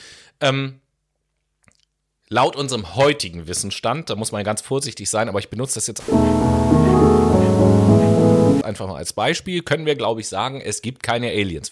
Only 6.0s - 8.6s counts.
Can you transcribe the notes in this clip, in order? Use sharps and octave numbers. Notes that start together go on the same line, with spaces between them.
A4
E2 B2 A3 D#4 G#4
E2 B2 A3 D#4
E2 D#3 A3
F#4
G#4
E2 D#3 A3 A4
G#2 F#3 C#4
G#2 F#3 C#4
A2 E3 G#3 B3
A2 E3 G#3 B3 A4
C#3